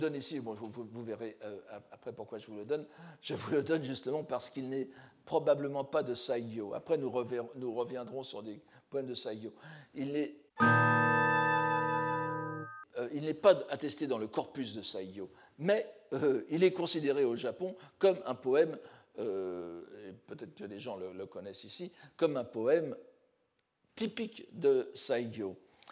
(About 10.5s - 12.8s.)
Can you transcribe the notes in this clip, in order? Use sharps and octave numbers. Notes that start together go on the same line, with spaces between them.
A#2 D#3 A#3 B4 A5 D#6 G6